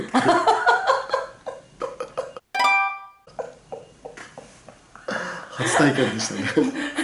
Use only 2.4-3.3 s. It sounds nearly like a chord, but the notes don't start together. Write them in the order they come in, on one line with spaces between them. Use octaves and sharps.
G5 B5 D6